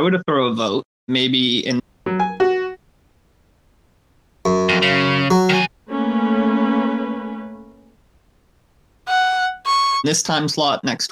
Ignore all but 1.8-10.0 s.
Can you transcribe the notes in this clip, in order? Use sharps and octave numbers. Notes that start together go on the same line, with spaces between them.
F#3
G#5
F#4
F#2
F2
C#3
F#3
D#3 G#5
A3 A#3 C#4 B4
F#5
C#6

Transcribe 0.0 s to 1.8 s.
were to throw a vote, maybe in